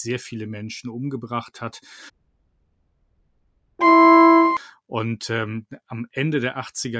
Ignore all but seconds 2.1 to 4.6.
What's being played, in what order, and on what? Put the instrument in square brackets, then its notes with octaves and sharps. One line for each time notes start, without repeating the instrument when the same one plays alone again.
[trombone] E4 [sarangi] C6